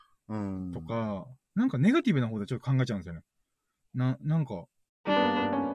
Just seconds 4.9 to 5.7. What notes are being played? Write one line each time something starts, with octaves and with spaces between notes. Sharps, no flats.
G3 D4
B3
A#3
B3
C#4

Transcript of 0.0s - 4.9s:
うん。とか、なんかネガティブな方でちょっと考えちゃうんですよね。な、なんか、